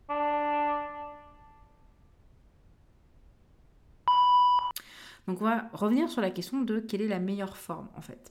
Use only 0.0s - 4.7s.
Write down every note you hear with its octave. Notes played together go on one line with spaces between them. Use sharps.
D4
B5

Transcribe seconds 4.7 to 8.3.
Donc on va revenir sur la question de quelle est la meilleure forme en fait,